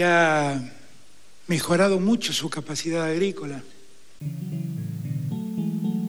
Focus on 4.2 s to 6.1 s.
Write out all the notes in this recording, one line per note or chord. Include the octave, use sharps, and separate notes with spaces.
D3
C#3 E3
F#3
C#3 E3
A2 C#3
B2 D3
F#3 A3
E3 G#3
F#3 A3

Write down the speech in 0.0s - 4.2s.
ha mejorado mucho su capacidad agrícola,